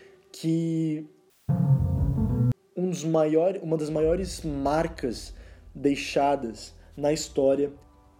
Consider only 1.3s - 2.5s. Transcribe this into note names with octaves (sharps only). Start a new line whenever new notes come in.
C#3 F3
C3
A#1 F2
D1 G#1 D2 C#3
F#1 A3
B2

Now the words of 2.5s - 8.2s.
um dos maiores, uma das maiores marcas deixadas na história